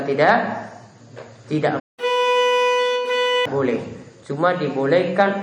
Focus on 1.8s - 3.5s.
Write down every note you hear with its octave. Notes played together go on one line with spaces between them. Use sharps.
B4
B4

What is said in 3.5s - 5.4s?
boleh. Cuma dibolehkan